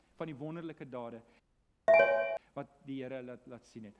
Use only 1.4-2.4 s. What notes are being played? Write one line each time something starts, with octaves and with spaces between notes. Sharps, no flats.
E5
G#5
C#5